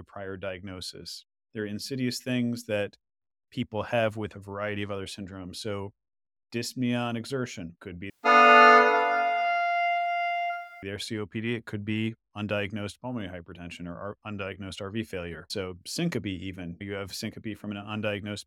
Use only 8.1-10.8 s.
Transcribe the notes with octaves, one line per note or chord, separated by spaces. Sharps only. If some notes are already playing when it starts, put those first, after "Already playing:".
B3 D4 A4 F5 D#6 F6
F5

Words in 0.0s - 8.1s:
a prior diagnosis. There are insidious things that people have with a variety of other syndromes. So, dyspnea on exertion could be